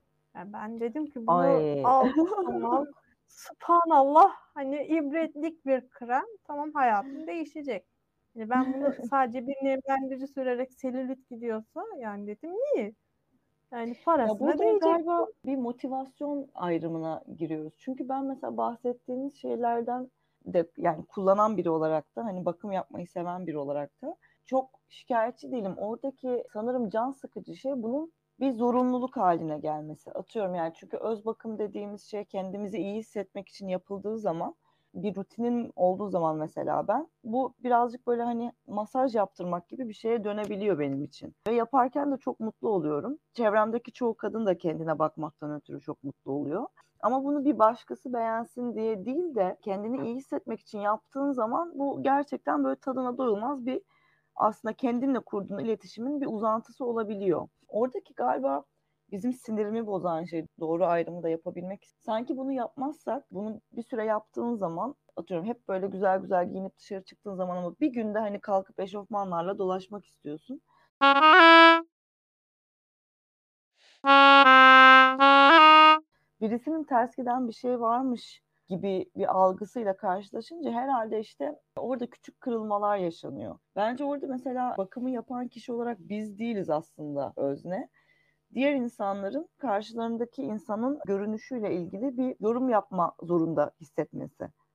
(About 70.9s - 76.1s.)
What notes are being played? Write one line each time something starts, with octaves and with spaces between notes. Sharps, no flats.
C#4
C#4
D#4
F#4
E4
C#4
C4
C#4
E4
D#4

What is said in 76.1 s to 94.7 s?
Birisinin ters giden bir şey varmış gibi bir algısıyla karşılaşınca herhalde işte orada küçük kırılmalar yaşanıyor. Bence orada mesela bakımı yapan kişi olarak biz değiliz aslında özne. Diğer insanların karşılarındaki insanın görünüşüyle ilgili bir yorum yapma zorunda hissetmesi.